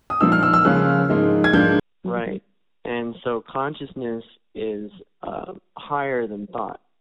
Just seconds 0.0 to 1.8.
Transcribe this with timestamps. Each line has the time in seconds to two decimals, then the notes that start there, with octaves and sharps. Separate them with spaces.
0.10 D#6
0.21 A#2 F3 A#3 D#4 E6
0.32 F6
0.43 E6
0.53 E6
0.65 C#3 F3 A#3 C#4 F4 F#6
1.09 G#2 F3 A#3 D#4
1.44 G#6
1.53 G#2 F3 A#3 D4 G6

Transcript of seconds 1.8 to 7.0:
Mhm. Right. And so consciousness is uh, higher than thought.